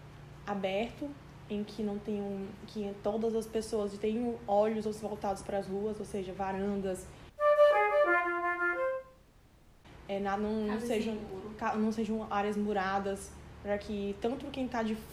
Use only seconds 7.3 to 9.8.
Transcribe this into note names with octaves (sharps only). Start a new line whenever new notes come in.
D5
D5
G#4
D5
F4
F4
F4
F4
C5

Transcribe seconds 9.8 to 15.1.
é, na- não, não sejam não sejam áreas muradas, para que tanto quem está de